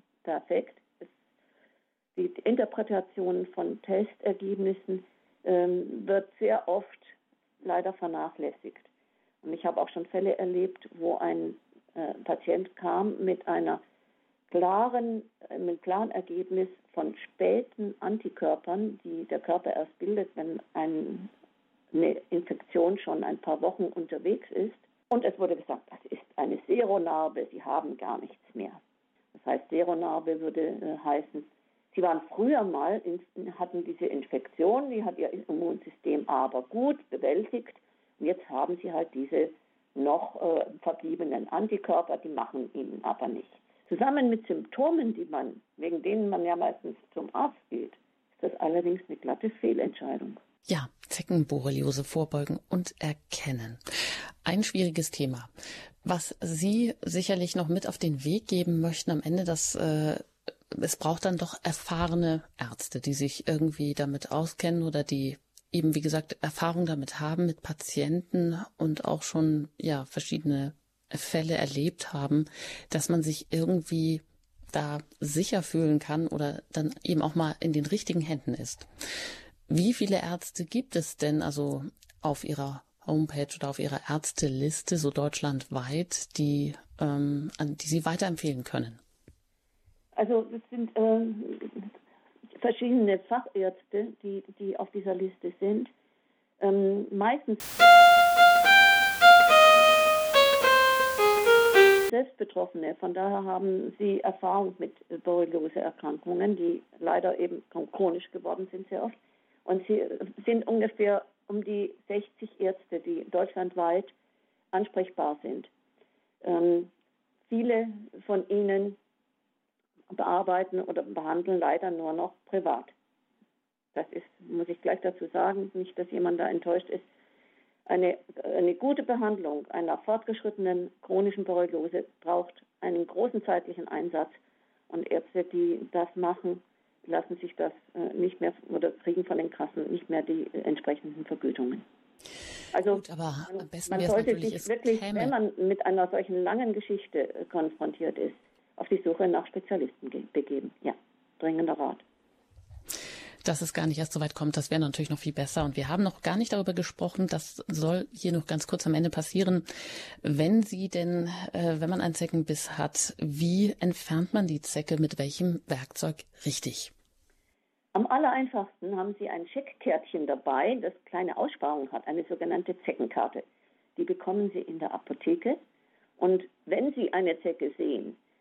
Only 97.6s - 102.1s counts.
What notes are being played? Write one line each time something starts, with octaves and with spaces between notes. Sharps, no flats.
F5
F5
G5
F5
D#5
C#5
C5
G#4
A#4
G4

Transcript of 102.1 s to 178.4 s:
selbst Betroffene, von daher haben sie Erfahrung mit Borreliose-Erkrankungen, die leider eben chronisch geworden sind sehr oft. Und sie sind ungefähr um die 60 Ärzte, die deutschlandweit ansprechbar sind. Ähm, viele von ihnen bearbeiten oder behandeln leider nur noch privat. Das ist, muss ich gleich dazu sagen, nicht, dass jemand da enttäuscht ist. Eine, eine gute Behandlung einer fortgeschrittenen chronischen Borreliose braucht einen großen zeitlichen Einsatz. Und Ärzte, die das machen, lassen sich das äh, nicht mehr oder kriegen von den Kassen nicht mehr die entsprechenden Vergütungen. Also Gut, aber man, man sollte sich wirklich, käme. wenn man mit einer solchen langen Geschichte äh, konfrontiert ist, auf die Suche nach Spezialisten begeben. Ja, dringender Rat dass es gar nicht erst so weit kommt. Das wäre natürlich noch viel besser. Und wir haben noch gar nicht darüber gesprochen. Das soll hier noch ganz kurz am Ende passieren. Wenn Sie denn, äh, wenn man einen Zeckenbiss hat, wie entfernt man die Zecke mit welchem Werkzeug richtig? Am allereinfachsten haben Sie ein Scheckkärtchen dabei, das kleine Aussparungen hat, eine sogenannte Zeckenkarte. Die bekommen Sie in der Apotheke. Und wenn Sie eine Zecke sehen,